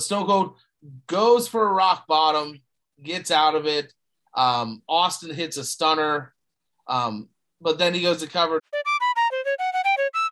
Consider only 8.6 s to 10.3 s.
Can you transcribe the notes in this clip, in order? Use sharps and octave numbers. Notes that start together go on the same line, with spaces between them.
D5
D6
B5
A#5
C5
C#5
F#5
F#5
G5
C#5
E6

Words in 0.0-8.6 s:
Stone Cold goes for a rock bottom gets out of it. Um Austin hits a stunner. Um but then he goes to cover.